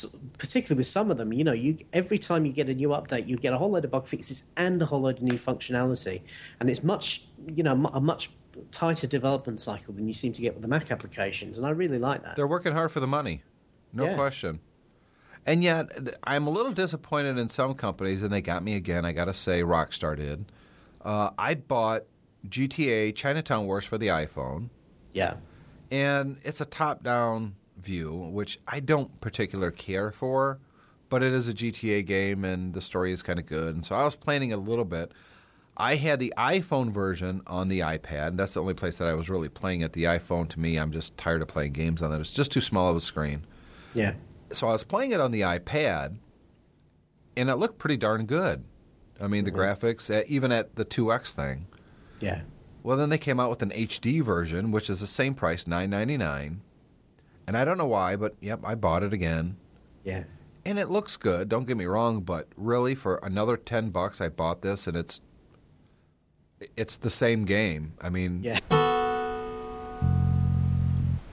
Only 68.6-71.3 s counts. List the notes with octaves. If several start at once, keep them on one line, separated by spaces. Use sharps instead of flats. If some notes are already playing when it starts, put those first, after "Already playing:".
B3 F#4 A4
F1